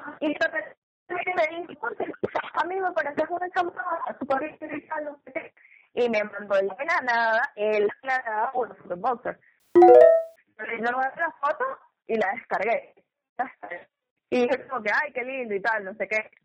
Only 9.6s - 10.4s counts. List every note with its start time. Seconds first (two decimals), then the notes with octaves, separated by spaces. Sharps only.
9.75 F4
9.82 F#5
9.88 B4
9.95 D#5
10.01 E5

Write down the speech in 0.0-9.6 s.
y repente me dijo, a mí me parece una chamada súper no sé qué, y me mandó la nada, él la nada, una foto boxer.